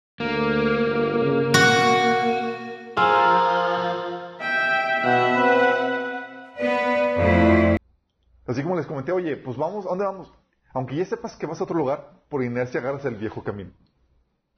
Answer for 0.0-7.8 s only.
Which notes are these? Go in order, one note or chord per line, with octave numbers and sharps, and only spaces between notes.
D2 A#3
G1
C#3
B2 F#4
F3 G#4 A#4 C5 C6 E6 F6
E5 G5
B2 F#5
C4 B4
B3 B4 D5
F2 A3 E4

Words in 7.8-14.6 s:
Así como les comenté, oye, pues vamos, ¿a dónde vamos? Aunque ya sepas que vas a otro lugar, por inercia agarras el viejo camino.